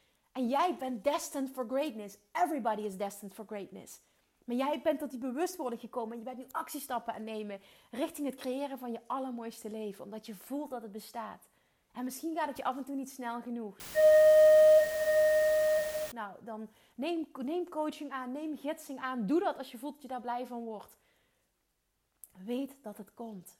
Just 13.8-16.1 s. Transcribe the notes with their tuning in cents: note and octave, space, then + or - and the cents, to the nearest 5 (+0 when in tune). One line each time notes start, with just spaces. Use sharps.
D#5 -10
D#5 -15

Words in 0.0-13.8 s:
En jij bent destined for greatness. Everybody is destined for greatness. Maar jij bent tot die bewustwording gekomen en je bent nu actiestappen aan nemen richting het creëren van je allermooiste leven, omdat je voelt dat het bestaat. En misschien gaat het je af en toe niet snel genoeg.